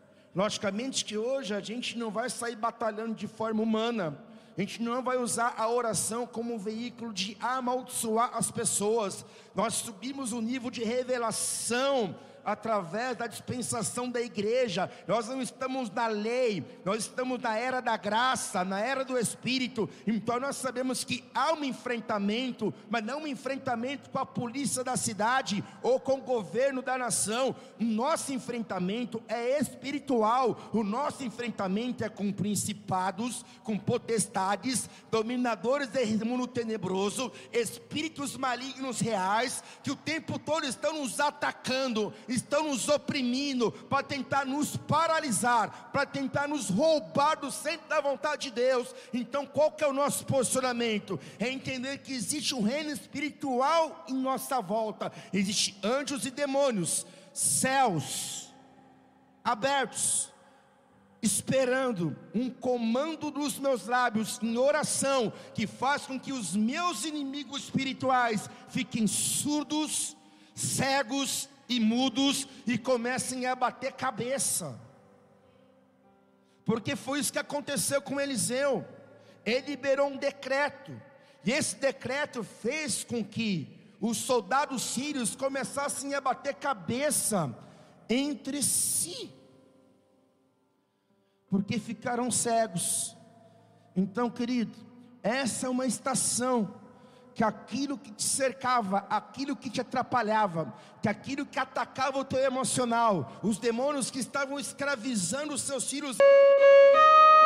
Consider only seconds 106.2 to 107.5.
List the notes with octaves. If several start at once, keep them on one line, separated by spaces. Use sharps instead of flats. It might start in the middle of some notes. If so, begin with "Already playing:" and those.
Already playing: C#5
C#5
D#5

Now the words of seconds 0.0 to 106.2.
Logicamente que hoje a gente não vai sair batalhando de forma humana, a gente não vai usar a oração como um veículo de amaldiçoar as pessoas. Nós subimos o nível de revelação através da dispensação da igreja. Nós não estamos na lei, nós estamos na era da graça, na era do Espírito. Então nós sabemos que há um enfrentamento, mas não um enfrentamento com a polícia da cidade ou com o governo da nação. O nosso enfrentamento é espiritual. O nosso enfrentamento é com principados, com potestades, dominadores desse mundo tenebroso, espíritos malignos reais que o tempo todo estão nos atacando estão nos oprimindo para tentar nos paralisar, para tentar nos roubar do centro da vontade de Deus. Então, qual que é o nosso posicionamento? É entender que existe um reino espiritual em nossa volta. Existem anjos e demônios, céus abertos, esperando um comando dos meus lábios em oração que faz com que os meus inimigos espirituais fiquem surdos, cegos e mudos e comecem a bater cabeça. Porque foi isso que aconteceu com Eliseu. Ele liberou um decreto, e esse decreto fez com que os soldados sírios começassem a bater cabeça entre si, porque ficaram cegos. Então, querido, essa é uma estação que aquilo que te cercava, aquilo que te atrapalhava, que aquilo que atacava o teu emocional, os demônios que estavam escravizando os seus filhos